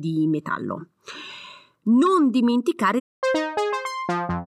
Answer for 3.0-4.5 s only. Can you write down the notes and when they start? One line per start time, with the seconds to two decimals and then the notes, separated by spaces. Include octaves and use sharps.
3.23 C5
3.34 D#4
3.57 G#4
3.73 C5
3.85 C6
4.09 F3
4.29 F2